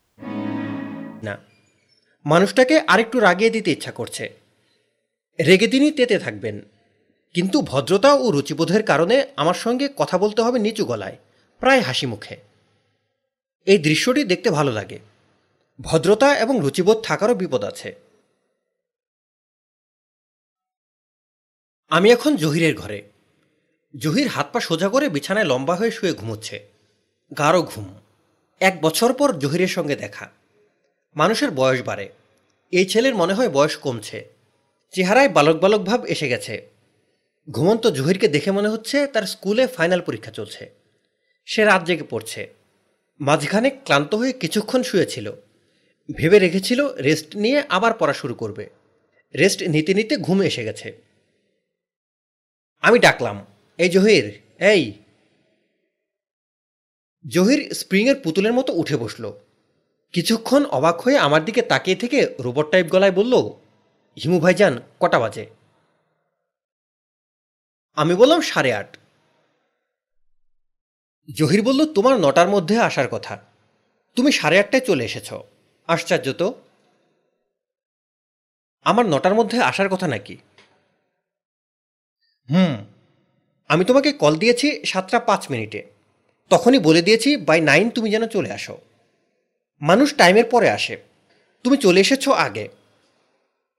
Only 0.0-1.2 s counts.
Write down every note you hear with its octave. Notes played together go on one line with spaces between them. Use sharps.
A2 E3 G#3 B3 C#4 D#4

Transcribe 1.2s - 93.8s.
না। মানুষটাকে আরেকটু রাগিয়ে দিতে ইচ্ছা করছে। রেগে তিনি তেতে থাকবেন। কিন্তু ভদ্রতা ও রুচিবোধের কারণে আমার সঙ্গে কথা বলতে হবে নিচু গলায়, প্রায় হাসি মুখে। এই দৃশ্যটি দেখতে ভালো লাগে। ভদ্রতা এবং রুচিবোধ থাকারও বিপদ আছে। আমি এখন জহিরের ঘরে। জহির হাত পা সোজা করে বিছানায় লম্বা হয়ে শুয়ে ঘুমোচ্ছে। গাঢ় ঘুম। এক বছর পর জহিরের সঙ্গে দেখা। মানুষের বয়স বাড়ে। এই ছেলের মনে হয় বয়স কমছে। চেহারায় বালক বালক ভাব এসে গেছে। ঘুমন্ত জহিরকে দেখে মনে হচ্ছে তার স্কুলে ফাইনাল পরীক্ষা চলছে। সে রাত জেগে পড়ছে। মাঝখানে ক্লান্ত হয়ে কিছুক্ষণ শুয়েছিল। ভেবে রেখেছিল রেস্ট নিয়ে আবার পড়া শুরু করবে। রেস্ট নিতে নিতে ঘুম এসে গেছে। আমি ডাকলাম। এই জহির, এই। জহির স্প্রিংয়ের পুতুলের মতো উঠে বসল। কিছুক্ষণ অবাক হয়ে আমার দিকে তাকিয়ে থেকে রোবট টাইপ গলায় বলল, হিমু ভাইজান, কটা বাজে? আমি বললাম, সাড়ে আট। জহির বলল, তোমার নটার মধ্যে আসার কথা। তুমি সাড়ে আটটায় চলে এসেছ। আশ্চর্য তো? আমার নটার মধ্যে আসার কথা নাকি? হুম। আমি তোমাকে কল দিয়েছি সাতটা পাঁচ মিনিটে। তখনই বলে দিয়েছি বাই নাইন তুমি যেন চলে আসো। মানুষ টাইমের পরে আসে। তুমি চলে এসেছ আগে।